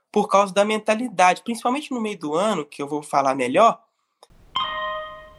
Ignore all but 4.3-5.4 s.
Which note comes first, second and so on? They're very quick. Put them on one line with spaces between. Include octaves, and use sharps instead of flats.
C6 D#6 D#5